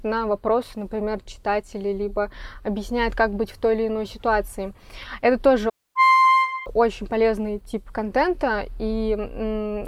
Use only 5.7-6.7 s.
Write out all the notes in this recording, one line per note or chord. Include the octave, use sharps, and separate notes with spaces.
C6